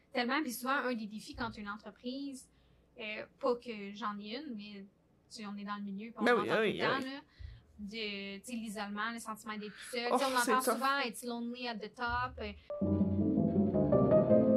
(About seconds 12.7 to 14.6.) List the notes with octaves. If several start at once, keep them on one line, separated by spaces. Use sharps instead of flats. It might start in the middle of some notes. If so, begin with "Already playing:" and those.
Already playing: D5
F#2 D#3 G3
F#2
D#3 A3 C4
A1
G2 F#3
D2 D#5
C3 F#3 A#3 D5
A1 D#5
A2 A3 C4 C5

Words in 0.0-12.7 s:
Tellement. Puis souvent, un des défis quand une entreprise, euh, pas que j'en ai une, mais tu on est dans le milieu, puis on Ben entend oui, tout oui, le temps, oui. là, de, l'isolement, le sentiment d'être tout seul. Oh, on entend souvent être lonely at the top. Euh,